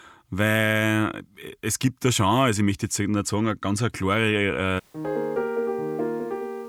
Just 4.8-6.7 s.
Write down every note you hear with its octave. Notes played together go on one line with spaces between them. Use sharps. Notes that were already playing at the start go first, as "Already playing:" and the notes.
D#3
G#4 C5
A#3
A#3 G4 A#4
A#3
G4
D#3
A#3 F4
A#3
G4
A#3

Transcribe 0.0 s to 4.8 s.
weil es gibt da schon, also ich möchte jetzt nicht sagen, eine ganz eine klare äh,